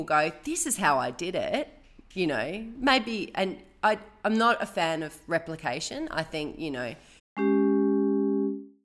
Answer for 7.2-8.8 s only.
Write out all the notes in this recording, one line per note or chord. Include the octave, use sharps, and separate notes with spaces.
G#3 C#4 G4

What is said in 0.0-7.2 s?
go this is how I did it you know maybe and I I'm not a fan of replication. I think you know